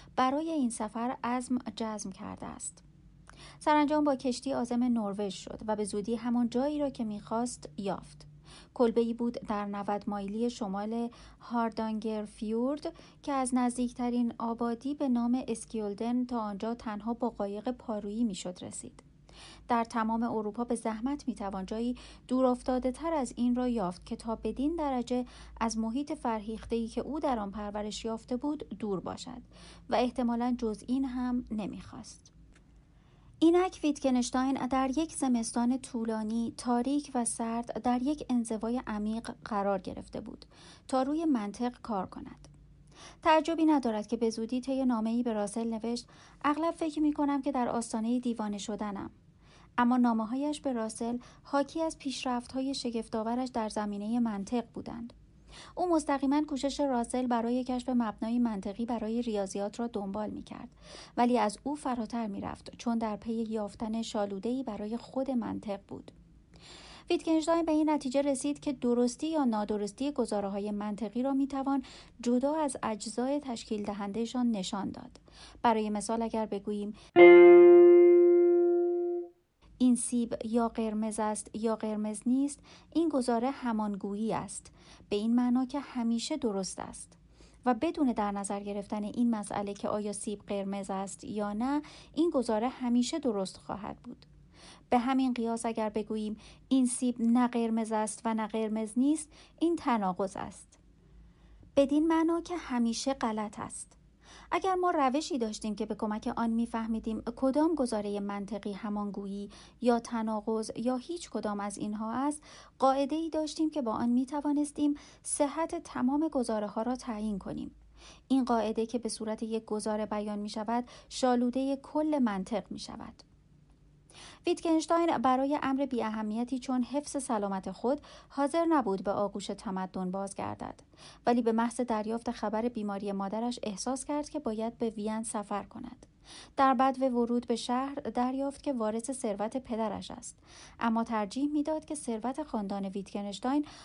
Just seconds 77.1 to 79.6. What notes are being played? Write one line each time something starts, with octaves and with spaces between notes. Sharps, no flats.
F4 C5